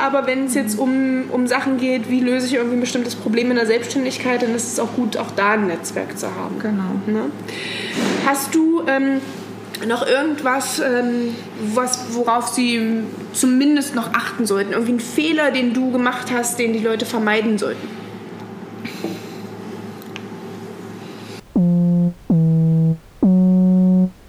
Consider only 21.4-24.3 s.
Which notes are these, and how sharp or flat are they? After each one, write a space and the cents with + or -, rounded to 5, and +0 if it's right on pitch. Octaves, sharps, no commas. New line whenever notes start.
F3 -5
E3 -30
F#3 -5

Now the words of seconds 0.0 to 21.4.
Aber wenn es jetzt um, um Sachen geht, wie löse ich irgendwie ein bestimmtes Problem in der Selbstständigkeit, dann ist es auch gut, auch da ein Netzwerk zu haben. Genau. Ne? Hast du ähm, noch irgendwas, ähm, was, worauf Sie zumindest noch achten sollten? Irgendwie ein Fehler, den du gemacht hast, den die Leute vermeiden sollten?